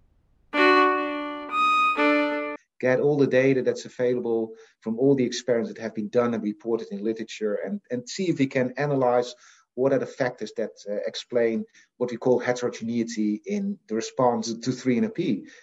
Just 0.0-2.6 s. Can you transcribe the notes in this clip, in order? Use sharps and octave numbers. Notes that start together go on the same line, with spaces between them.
D4 F#4
D4
D#6
D4 A4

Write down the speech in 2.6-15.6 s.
get all the data that's available from all the experiments that have been done and reported in literature and, and see if we can analyze what are the factors that uh, explain what we call heterogeneity in the response to 3NP.